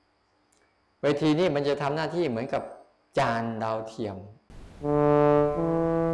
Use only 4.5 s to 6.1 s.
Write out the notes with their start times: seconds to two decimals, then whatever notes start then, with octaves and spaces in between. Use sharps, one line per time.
4.83 D3
5.58 E3